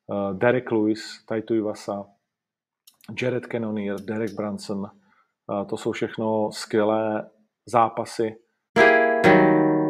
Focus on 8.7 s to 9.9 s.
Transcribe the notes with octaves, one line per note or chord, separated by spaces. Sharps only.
A#3 E4 G4 G#4
D#3 F#3 G3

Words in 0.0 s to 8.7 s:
Derek Lewis, Taito Iwasa, Jared Cannonier, Derek Branson, to jsou všechno skvělé zápasy